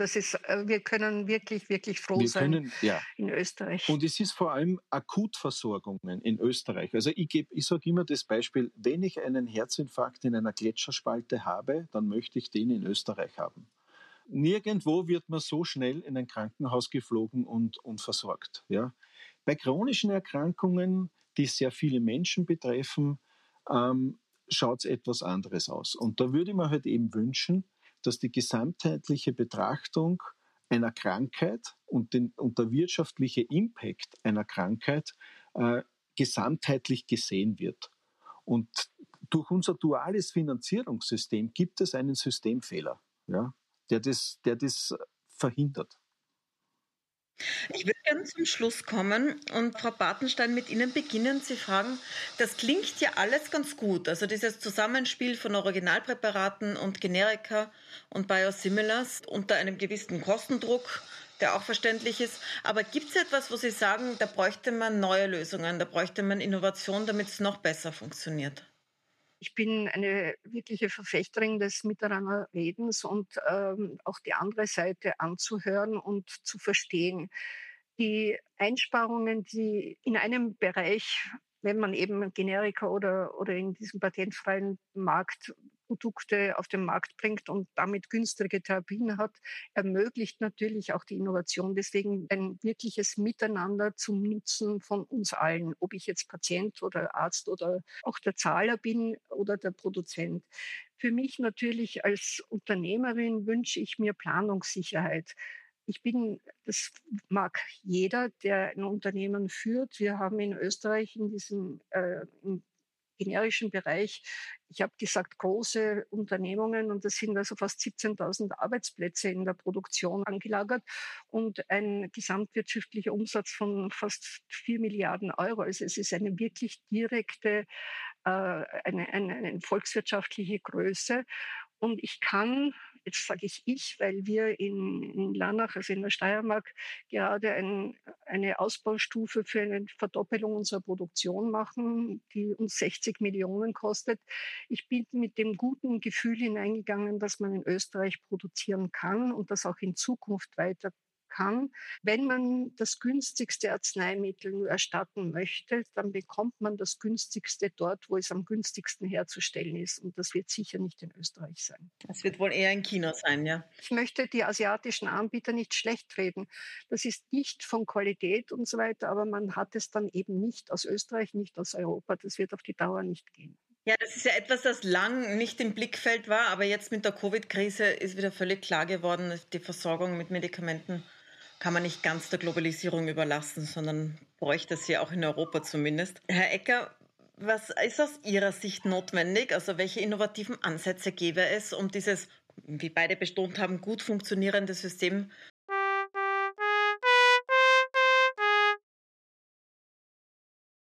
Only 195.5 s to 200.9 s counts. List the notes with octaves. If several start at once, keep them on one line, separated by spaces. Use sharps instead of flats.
G4
G4
G#4
B4
C5
C5
G#4